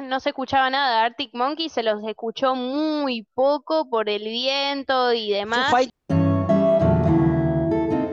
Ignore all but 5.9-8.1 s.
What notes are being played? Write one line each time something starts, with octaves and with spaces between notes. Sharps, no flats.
G2 E3 C#4 C#5
G3 A3 C#4 E5
E2 A#2 D3 F3 F#3
D#2 C#3 F#3 E4
A4
A#3 C4 D#4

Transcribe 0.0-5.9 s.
¿eh? No se escuchaba nada. Arctic Monkey se los escuchó muy poco por el viento y Foo demás.